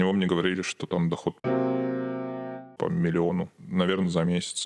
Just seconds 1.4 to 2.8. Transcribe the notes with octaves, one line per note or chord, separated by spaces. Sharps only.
C3 F#3 A#3 C4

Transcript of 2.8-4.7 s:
по миллиону, наверное, за месяц.